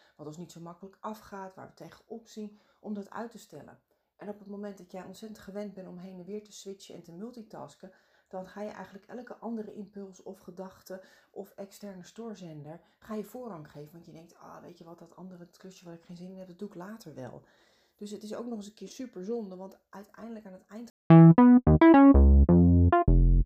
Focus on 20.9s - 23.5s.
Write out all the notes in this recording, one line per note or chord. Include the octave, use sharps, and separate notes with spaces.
E3
B3
D#2
E4
C#4
C#2
F2
F4
F1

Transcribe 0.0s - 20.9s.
wat ons niet zo makkelijk afgaat, waar we tegenop zien, om dat uit te stellen. En op het moment dat jij ontzettend gewend bent om heen en weer te switchen en te multitasken, dan ga je eigenlijk elke andere impuls of gedachte of externe stoorzender ga je voorrang geven. Want je denkt, ah, weet je wat, dat andere klusje waar ik geen zin in heb, dat doe ik later wel. Dus het is ook nog eens een keer super zonde, want uiteindelijk aan het eind